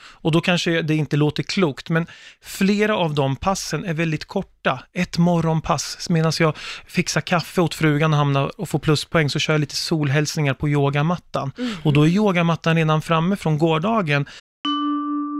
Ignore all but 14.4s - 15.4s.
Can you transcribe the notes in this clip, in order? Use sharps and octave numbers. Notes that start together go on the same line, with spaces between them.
D4